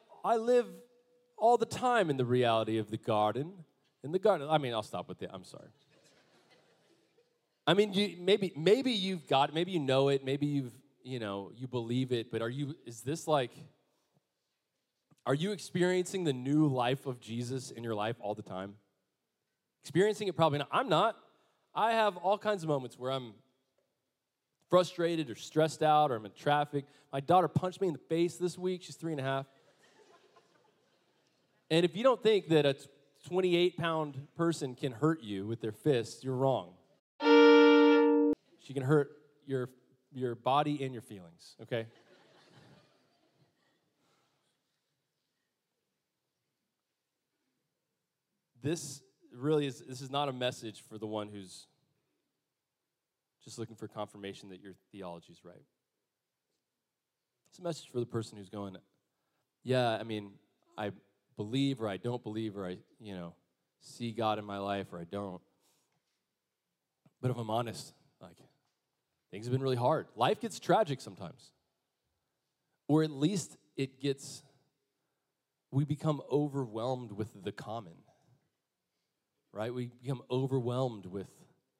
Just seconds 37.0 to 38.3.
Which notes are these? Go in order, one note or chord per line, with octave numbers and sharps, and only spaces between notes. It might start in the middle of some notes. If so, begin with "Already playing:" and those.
D4 A#4